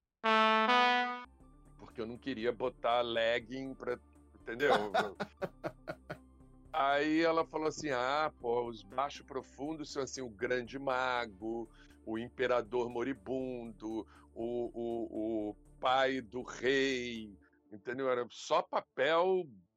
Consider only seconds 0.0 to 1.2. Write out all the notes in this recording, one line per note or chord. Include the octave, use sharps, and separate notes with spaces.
A3
B3